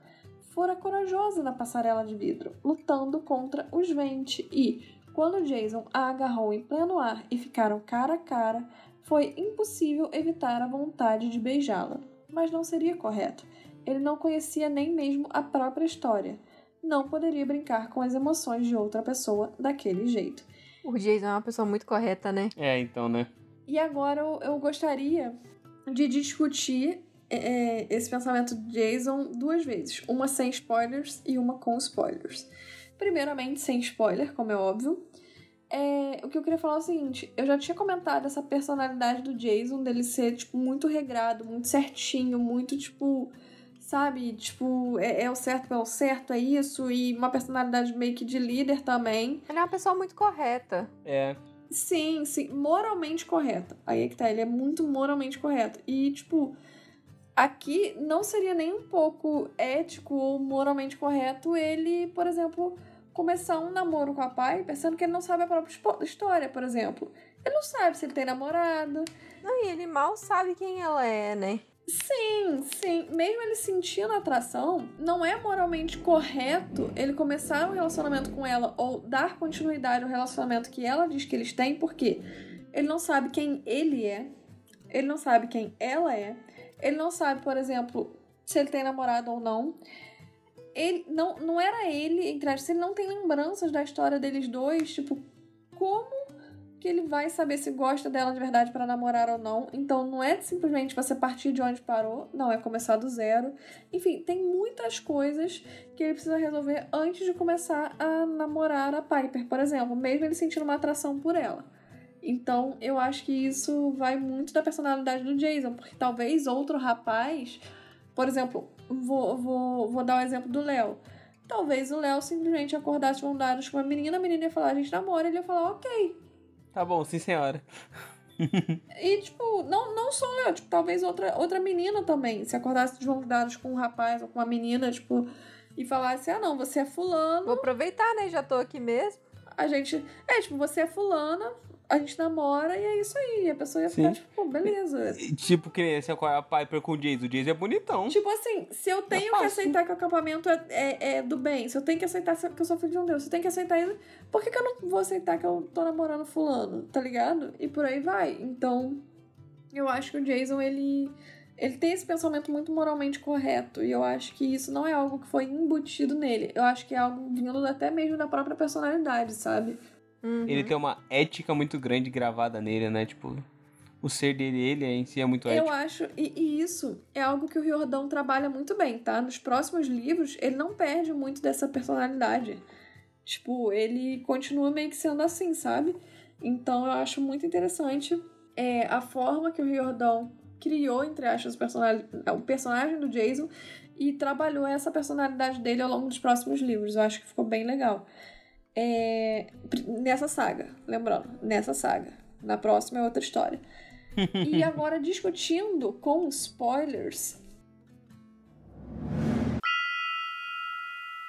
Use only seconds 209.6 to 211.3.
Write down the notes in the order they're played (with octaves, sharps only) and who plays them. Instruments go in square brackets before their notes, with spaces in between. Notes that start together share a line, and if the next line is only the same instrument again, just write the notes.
[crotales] E6 F6 B6 D#7 F7